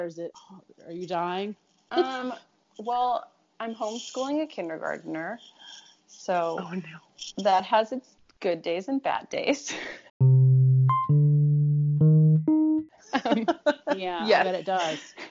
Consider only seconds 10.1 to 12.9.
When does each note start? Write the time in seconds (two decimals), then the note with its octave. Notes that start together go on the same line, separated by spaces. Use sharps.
10.21 C3
10.89 C6
11.09 D3
12.01 D#3
12.48 D#4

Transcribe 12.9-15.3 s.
Um, yeah bet it does.